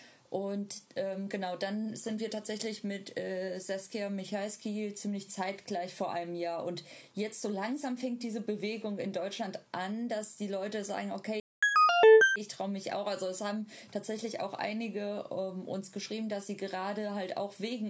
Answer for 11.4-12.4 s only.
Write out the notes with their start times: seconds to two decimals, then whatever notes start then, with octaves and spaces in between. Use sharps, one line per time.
11.63 G#6
11.76 D#6
11.89 F5
12.03 A4
12.21 G6